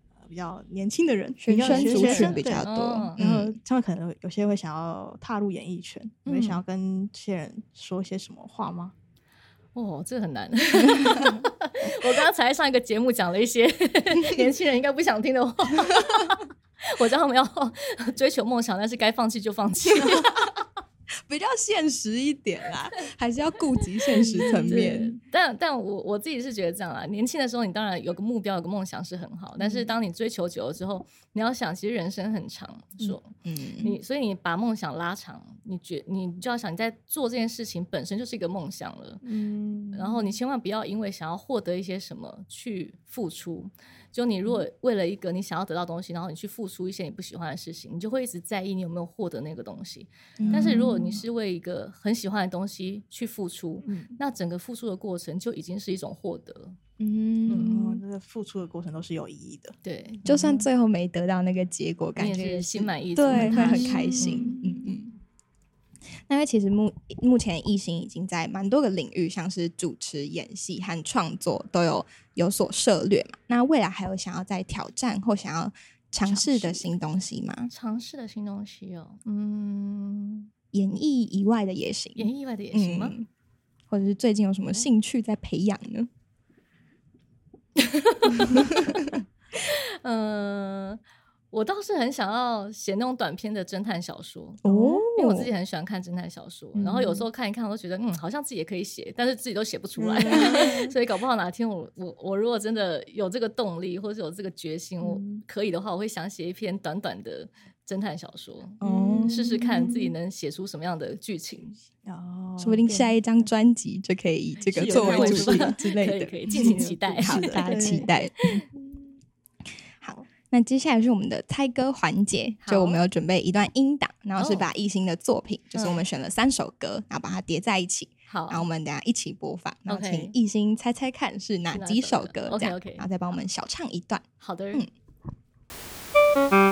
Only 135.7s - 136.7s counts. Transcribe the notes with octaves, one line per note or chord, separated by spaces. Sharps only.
D5
C#4
G3